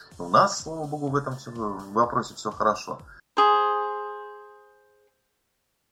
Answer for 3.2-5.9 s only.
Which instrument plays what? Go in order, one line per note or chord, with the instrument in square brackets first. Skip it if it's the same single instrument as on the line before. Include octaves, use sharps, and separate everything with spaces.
[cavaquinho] G#4 C5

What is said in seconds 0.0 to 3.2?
У нас, слава богу, в этом все, в вопросе все хорошо.